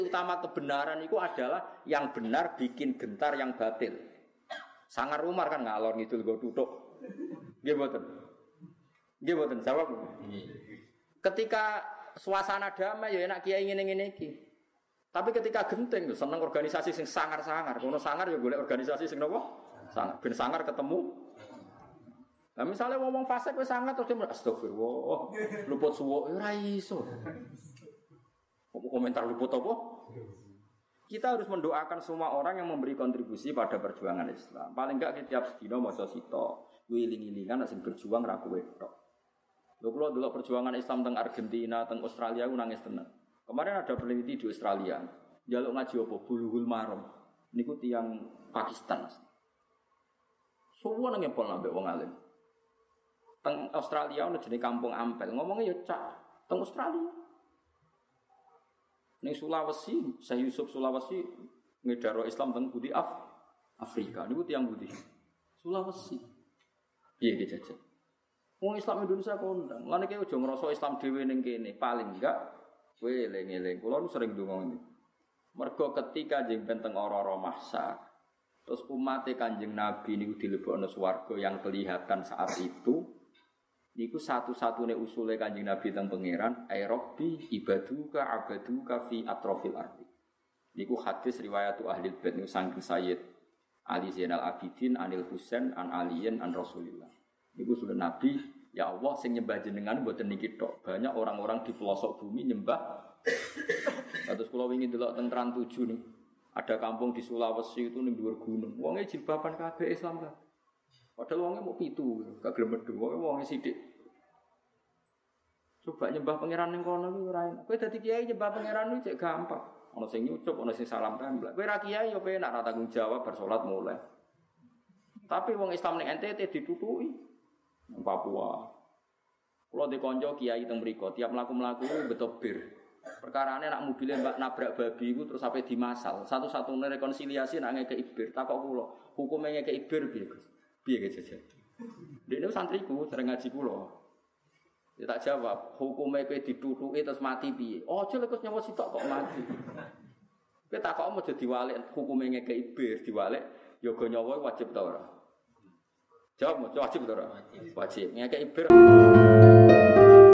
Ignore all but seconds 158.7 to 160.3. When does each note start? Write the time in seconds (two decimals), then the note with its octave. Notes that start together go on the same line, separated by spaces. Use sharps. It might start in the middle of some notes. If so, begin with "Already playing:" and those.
Already playing: A#3 F4 F#4
158.87 A2
159.14 A2
159.42 F4
159.69 D#5
159.96 F4 G4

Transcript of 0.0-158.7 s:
utama kebenaran itu adalah yang benar bikin gentar yang batil. Sangar Umar kan ngalor ngidul gue tutup. Nggih mboten. Nggih mboten jawab. Ketika suasana damai ya enak kiai ngene ngene iki. Tapi ketika genting seneng organisasi sing sangar-sangar. Kono sangar ya boleh organisasi sing nopo? Sangar. Ben sangar ketemu. Nah misalnya ngomong fase kowe sangar terus dia astagfirullah. Luput suwo ya ora iso. Komentar luput apa? Kita harus mendoakan semua orang yang memberi kontribusi pada perjuangan Islam. Paling enggak setiap sedina maca sito, wiling-wilingan sing berjuang ra kowe. Lho kula dulu perjuangan Islam teng Argentina, teng Australia aku nangis tenang. Kemarin ada peneliti di Australia, jaluk ngaji apa buluhul marom. Niku tiang Pakistan. Semua nang ngempol nambah wong alim. Teng Australia ono jenenge kampung Ampel. Ngomongnya ya cak teng Australia. Ning Sulawesi, saya Yusuf Sulawesi ngedaro Islam teng Budi Af Afrika. Niku tiang Budi. Sulawesi. Piye jajal? Wong Islam Indonesia kondang. Lan iki aja ngrasa Islam dhewe ning kene. Paling enggak kowe eling-eling. Kula sering ndonga ngene. Mergo ketika jeng benteng ora-ora mahsa, terus umat Kanjeng Nabi niku dilebokno swarga yang kelihatan saat itu niku satu-satunya usule Kanjeng Nabi tentang pangeran aerobi ibaduka abaduka fi atrofil ardi. Niku hadis riwayat ahli bait niku Sayyid Ali Zainal Abidin Anil Husain an Aliyin an Rasulillah. Iku sudah Nabi, ya Allah sing nyembah jenengan buat niki tok. Banyak orang-orang di pelosok bumi nyembah. Terus kalau ingin dulu tentang tujuh nih, ada kampung di Sulawesi itu nih dua gunung. Wongnya jilbaban kabeh Islam kan. Padahal wongnya mau pitu, gak gelem medhu. Wongnya sidik. Coba nyembah pangeran ning kono kuwi ora enak. Kowe dadi kiai nyembah pangeran iki cek gampang. Ono sing nyucup, ono sing salam tembak. Kowe ra kiai yo penak ra tanggung jawab bar salat mulai. Tapi wong Islam ning NTT ditutuki. Papua. Kalau di konco kiai teng mriko, tiap melaku-melaku betul bir. Perkara ini nak mobilnya mbak nabrak babi itu terus sampai dimasal. Satu-satunya rekonsiliasi nak ngeke ibir. Takok kulo, hukumnya ngeke ibir biar biar gitu saja. Dia ini santriku sering ngaji kulo. Dia tak jawab, hukumnya kue ditutuki terus mati bi. Oh, jadi kau nyawa sitok kok mati. Kue tak kok mau jadi walik hukumnya ngeke ibir diwalik. Yoga nyawa wajib tau orang. Jawab, wajib atau Wajib. Wajib. Ngeke ibir